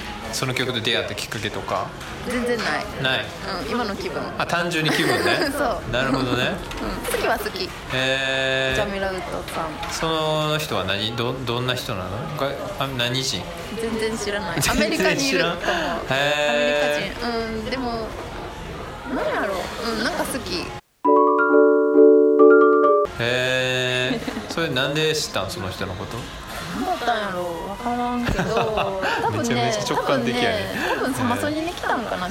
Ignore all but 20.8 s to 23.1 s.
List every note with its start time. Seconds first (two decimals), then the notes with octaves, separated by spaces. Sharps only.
21.05 D4 F#4 A4 D5 B5
21.16 C#6
21.27 D6
21.39 F6
21.49 D4 F#4 A4 D5
21.94 D4 F#4 A4 D5
22.39 D4 F#4 A4 D5 D6
22.50 F6
22.61 D6
22.73 D6
22.83 G#4 D5 D6